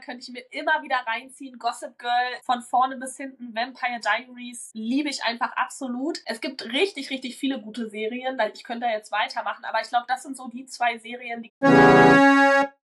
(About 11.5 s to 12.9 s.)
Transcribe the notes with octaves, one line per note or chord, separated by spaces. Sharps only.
C#3 E3 G3 B3 C#4 C#5